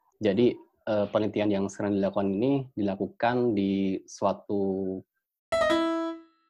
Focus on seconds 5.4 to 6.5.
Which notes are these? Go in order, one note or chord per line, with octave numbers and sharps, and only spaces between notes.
E5
D#5
E4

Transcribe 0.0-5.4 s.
Jadi uh, penelitian yang sekarang dilakukan ini dilakukan di suatu